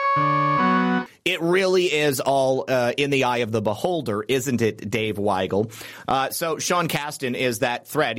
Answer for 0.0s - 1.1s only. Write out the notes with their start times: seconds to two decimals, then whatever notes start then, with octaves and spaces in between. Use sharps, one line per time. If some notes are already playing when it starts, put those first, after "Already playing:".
Already playing: C#5
0.16 D3
0.58 F#3 B3